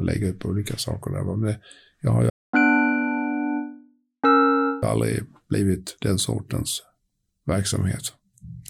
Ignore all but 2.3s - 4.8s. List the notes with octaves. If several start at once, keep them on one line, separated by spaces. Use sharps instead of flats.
B3 D4 F#6 D7
C#4 A#4 E6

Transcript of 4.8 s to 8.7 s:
aldrig blivit den sortens verksamhet.